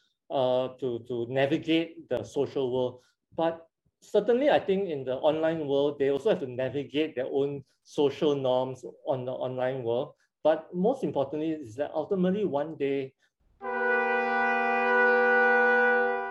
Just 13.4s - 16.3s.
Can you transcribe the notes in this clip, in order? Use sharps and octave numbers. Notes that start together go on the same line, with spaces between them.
A#3 G4 B4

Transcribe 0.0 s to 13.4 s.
uh, to, to navigate the social world. But certainly, I think in the online world, they also have to navigate their own social norms on the online world. But most importantly, is that ultimately one day,